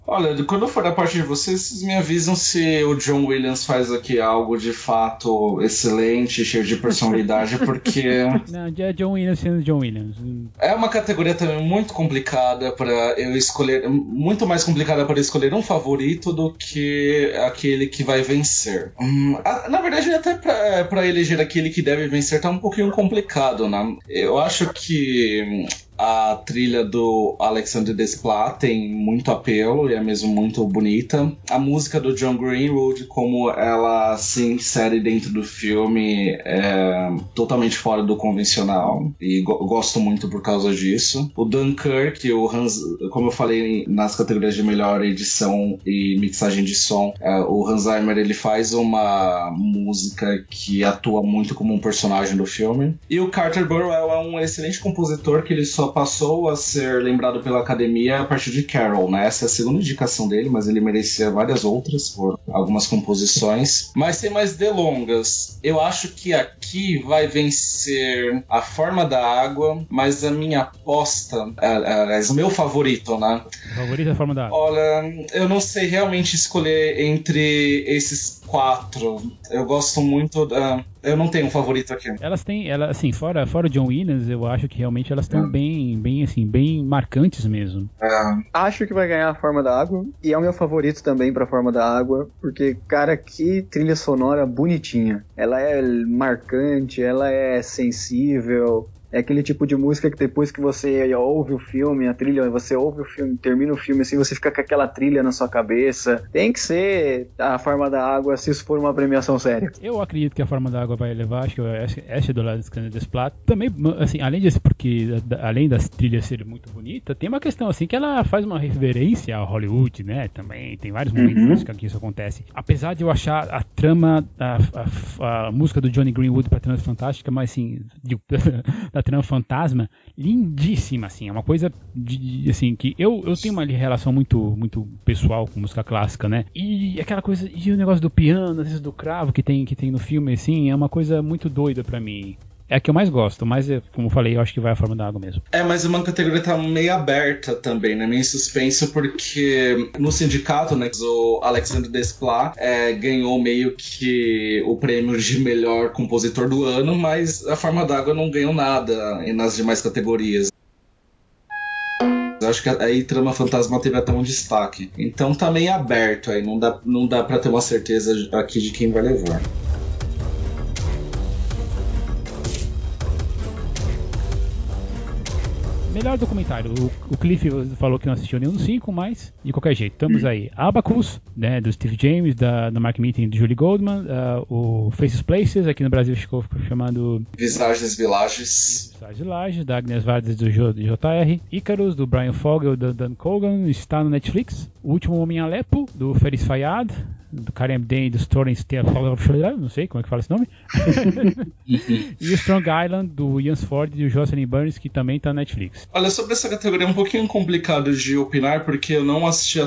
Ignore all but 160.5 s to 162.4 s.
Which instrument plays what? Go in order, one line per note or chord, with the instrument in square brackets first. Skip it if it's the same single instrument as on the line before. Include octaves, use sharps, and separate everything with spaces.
[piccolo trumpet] G#5
[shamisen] B3 [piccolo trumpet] F4